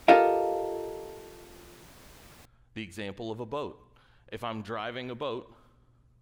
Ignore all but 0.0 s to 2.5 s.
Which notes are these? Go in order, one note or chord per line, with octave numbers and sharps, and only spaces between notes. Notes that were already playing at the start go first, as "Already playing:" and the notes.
F4 G4 A4 A#4 D#5 F5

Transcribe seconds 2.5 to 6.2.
The example of a boat. If I'm driving a boat,